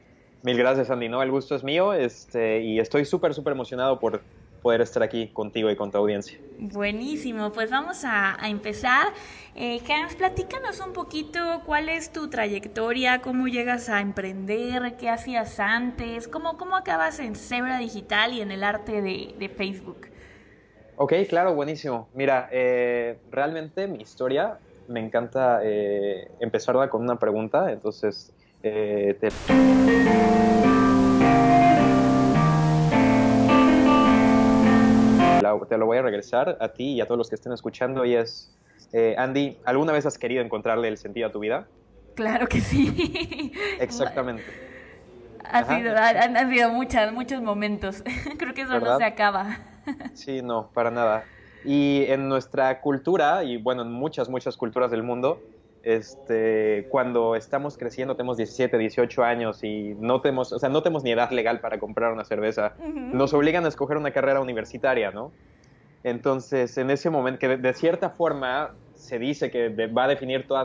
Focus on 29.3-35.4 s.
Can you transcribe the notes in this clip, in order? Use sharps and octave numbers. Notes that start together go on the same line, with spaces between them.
D3 G3 C4 C5
C5
A#4
A2 G3 A#3 A4
A#2 G3 C4
C3 D#3 A#3 G4
F4
F4
D#4
C3 G3 A#3 D4
D#3 A#3
A#2 A3 C4 D4
A2 A3 C4 D4
D#4
D4
A#2 A3 C4
A#2 A3 C4
C3 F3 A3 F4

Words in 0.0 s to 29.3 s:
Mil gracias, Andy. El gusto es mío este, y estoy súper, súper emocionado por poder estar aquí contigo y con tu audiencia. Buenísimo, pues vamos a, empezar. Eh, Hans, platícanos un poquito cuál es tu trayectoria, cómo llegas a emprender, qué hacías antes, cómo, cómo acabas en Zebra Digital y en el arte de, Facebook. Ok, claro, buenísimo. Mira, eh, realmente mi historia me encanta eh, empezarla con una pregunta, entonces eh, te,